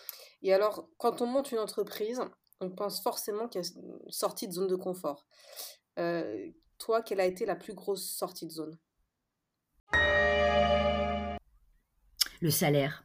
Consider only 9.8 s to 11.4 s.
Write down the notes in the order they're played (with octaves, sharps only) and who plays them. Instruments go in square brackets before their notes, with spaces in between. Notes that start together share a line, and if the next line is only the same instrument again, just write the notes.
[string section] D#2 G#3 F5 [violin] G#4 D5 [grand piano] A#6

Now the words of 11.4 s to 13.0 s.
Le salaire.